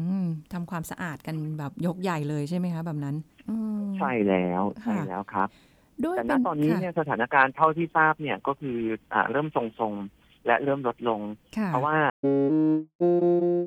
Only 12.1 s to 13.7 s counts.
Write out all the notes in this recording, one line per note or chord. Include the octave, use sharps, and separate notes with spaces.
C#3
D#3
F3
F3
F3